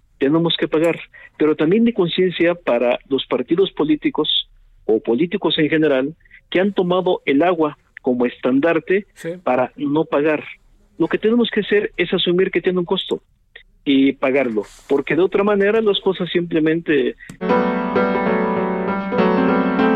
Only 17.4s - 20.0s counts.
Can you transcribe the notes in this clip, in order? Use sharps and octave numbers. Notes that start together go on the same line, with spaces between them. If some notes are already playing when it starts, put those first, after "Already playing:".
Already playing: F#3 A3
G3 B3
G3 B3
G3
F#3 A3
F#3
G3
B3
F#3 A3
C4
G3 B3
A3 C4